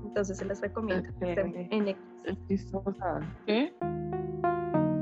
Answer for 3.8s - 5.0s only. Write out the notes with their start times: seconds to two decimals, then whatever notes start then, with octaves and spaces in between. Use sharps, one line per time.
3.81 D#2 D#3 G#3 F4
4.13 F#4
4.44 F4
4.73 F2 D3 F#3 A#3 D#4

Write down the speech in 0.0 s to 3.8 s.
Entonces se las recomiendo en. ¿Qué?